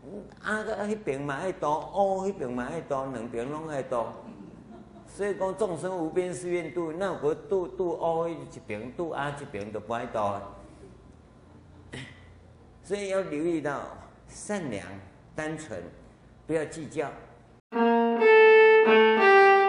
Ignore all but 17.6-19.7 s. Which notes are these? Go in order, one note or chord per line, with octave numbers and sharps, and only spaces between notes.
A#3
A4
A3
G4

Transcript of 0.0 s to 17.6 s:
阿个那边嘛爱多，乌那边嘛爱多，两边拢爱多。所以讲众生无边誓愿度，那我度度阿一边，度阿一边都不爱多。所以要留意到善良、单纯，不要计较，